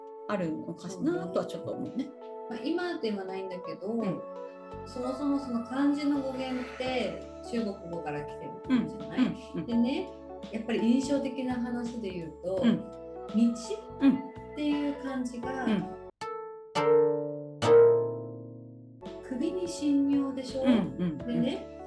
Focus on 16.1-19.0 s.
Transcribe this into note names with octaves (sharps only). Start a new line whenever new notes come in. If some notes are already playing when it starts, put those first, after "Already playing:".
A4
D3 D4 A4 A#4 C5
A#2 C4 D#4 E4 A4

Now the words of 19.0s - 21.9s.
首に神妙でしょ、でね